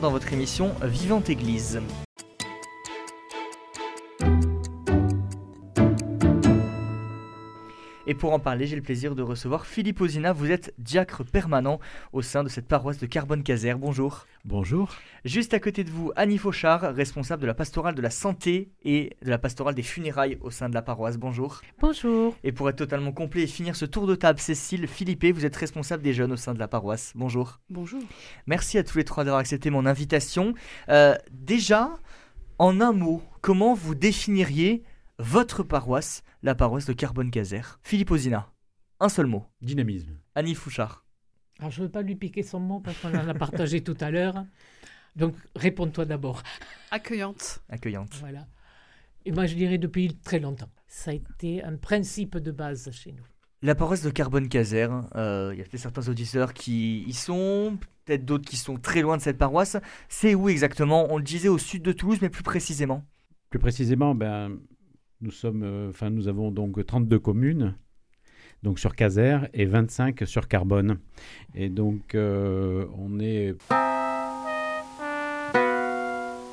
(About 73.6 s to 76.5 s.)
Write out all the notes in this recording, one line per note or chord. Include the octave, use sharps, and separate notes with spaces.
C4 E5 G#5 A#5 D#6
D#5
D4
B3 F#4 B4 F5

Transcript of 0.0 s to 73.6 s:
dans votre émission Vivante Église. Et pour en parler, j'ai le plaisir de recevoir Philippe Ozina. Vous êtes diacre permanent au sein de cette paroisse de Carbone-Caser. Bonjour. Bonjour. Juste à côté de vous, Annie Fauchard, responsable de la pastorale de la santé et de la pastorale des funérailles au sein de la paroisse. Bonjour. Bonjour. Et pour être totalement complet et finir ce tour de table, Cécile Philippe, vous êtes responsable des jeunes au sein de la paroisse. Bonjour. Bonjour. Merci à tous les trois d'avoir accepté mon invitation. Euh, déjà, en un mot, comment vous définiriez votre paroisse, la paroisse de Carbone-Caser. Philippe Ozina, un seul mot. Dynamisme. Annie Fouchard. Alors je ne veux pas lui piquer son mot parce qu'on en a partagé tout à l'heure. Donc réponds-toi d'abord. Accueillante. Accueillante. Voilà. Et moi je dirais depuis très longtemps. Ça a été un principe de base chez nous. La paroisse de Carbone-Caser, euh, il y a peut-être certains auditeurs qui y sont, peut-être d'autres qui sont très loin de cette paroisse. C'est où exactement? On le disait au sud de Toulouse, mais plus précisément Plus précisément, ben, nous, sommes, euh, enfin, nous avons donc 32 communes donc sur Caser et 25 sur Carbone. Et donc euh, on est